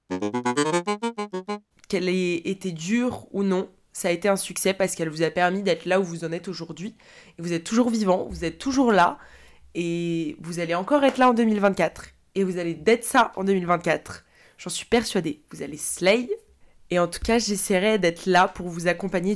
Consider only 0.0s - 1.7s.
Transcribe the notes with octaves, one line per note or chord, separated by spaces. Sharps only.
F#2
G#2
B2
B2
D3
D#3
F3
G#3
A#3
G#3
F#3
G#3